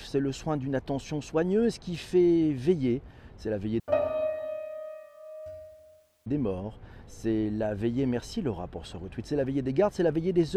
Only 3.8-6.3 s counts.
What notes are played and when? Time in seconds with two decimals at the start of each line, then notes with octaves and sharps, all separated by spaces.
3.88 D5 D#5